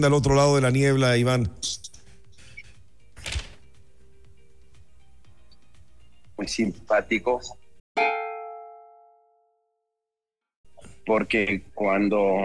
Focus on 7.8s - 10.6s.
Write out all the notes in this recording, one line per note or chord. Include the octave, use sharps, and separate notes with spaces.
A4 F5 G5 G#5